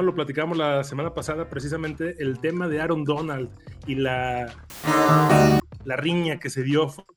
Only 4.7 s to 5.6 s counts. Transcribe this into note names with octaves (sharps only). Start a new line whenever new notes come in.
D#2 D3 D#4
D#3
D2 G3 D#4 F#4